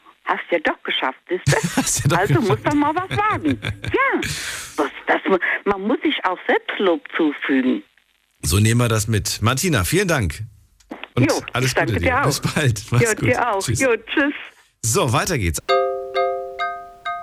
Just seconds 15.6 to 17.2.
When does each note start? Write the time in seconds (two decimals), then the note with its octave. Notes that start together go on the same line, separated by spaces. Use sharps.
15.69 G4 C5 F5 D#6
16.14 G4 C5 F5 D#6
16.59 F5 D#6 G6
17.05 F5 D#6 G6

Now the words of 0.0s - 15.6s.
hast ja doch geschafft, siehst du? also musst du mal was wagen. Ja, was, das, man muss sich auch Selbstlob zufügen. So nehmen wir das mit. Martina, vielen Dank. Und Jo, alles ich danke Gute dir dir. auch. Bis bald. Mach's ja, gut. dir auch. Tschüss. Jo, tschüss. So, weiter geht's.